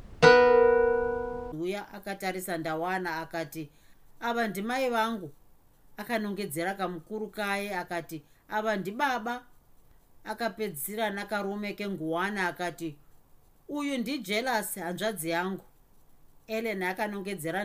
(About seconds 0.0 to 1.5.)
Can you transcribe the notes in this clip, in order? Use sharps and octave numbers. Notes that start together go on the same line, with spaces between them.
B3 A#4 B4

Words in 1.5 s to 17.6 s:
uya akatarisa ndawana akati ava ndimai vangu? Akanongedzera kamukuru kaye akati ava ndibaba akapedzisira nakarume kenguwana akati uyu ndijelasi hanzvadzi yangu. Ellen akanongedzera